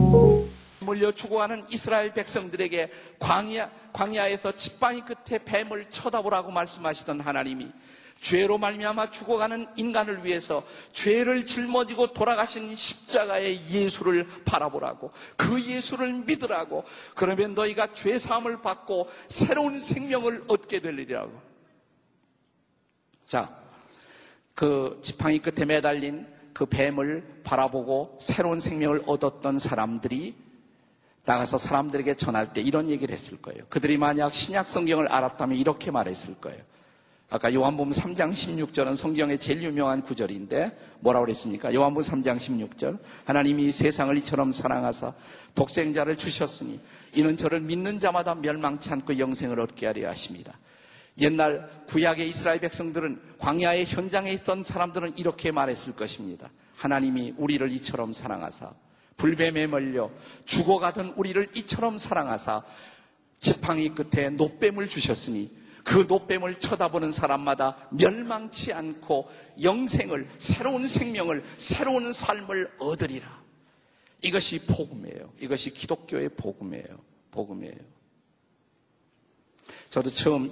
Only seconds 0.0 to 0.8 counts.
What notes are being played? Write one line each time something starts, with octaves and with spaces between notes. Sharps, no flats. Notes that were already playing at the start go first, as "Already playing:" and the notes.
Already playing: C#2 C3 F#3
A#4
G#4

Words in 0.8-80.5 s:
물려 죽어가는 이스라엘 백성들에게 광야, 광야에서 지팡이 끝에 뱀을 쳐다보라고 말씀하시던 하나님이 죄로 말미암아 죽어가는 인간을 위해서 죄를 짊어지고 돌아가신 십자가의 예수를 바라보라고 그 예수를 믿으라고 그러면 너희가 죄 사함을 받고 새로운 생명을 얻게 되리라고. 자, 그 지팡이 끝에 매달린 그 뱀을 바라보고 새로운 생명을 얻었던 사람들이 나가서 사람들에게 전할 때 이런 얘기를 했을 거예요. 그들이 만약 신약 성경을 알았다면 이렇게 말했을 거예요. 아까 요한복음 3장 16절은 성경의 제일 유명한 구절인데 뭐라고 그랬습니까? 요한복음 3장 16절 하나님이 세상을 이처럼 사랑하사 독생자를 주셨으니 이는 저를 믿는 자마다 멸망치 않고 영생을 얻게 하려 하십니다. 옛날 구약의 이스라엘 백성들은 광야의 현장에 있던 사람들은 이렇게 말했을 것입니다. 하나님이 우리를 이처럼 사랑하사 불뱀에 멀려 죽어가던 우리를 이처럼 사랑하사 지팡이 끝에 노뱀을 주셨으니 그 노뱀을 쳐다보는 사람마다 멸망치 않고 영생을, 새로운 생명을, 새로운 삶을 얻으리라. 이것이 복음이에요. 이것이 기독교의 복음이에요. 복음이에요. 저도 처음